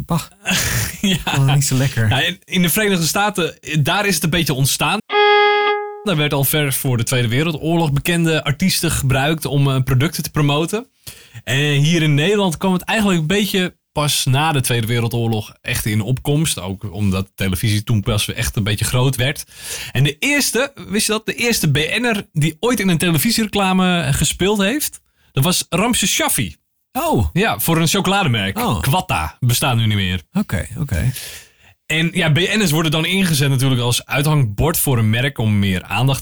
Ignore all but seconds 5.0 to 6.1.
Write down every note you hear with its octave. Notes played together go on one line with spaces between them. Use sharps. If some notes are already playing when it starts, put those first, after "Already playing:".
G#4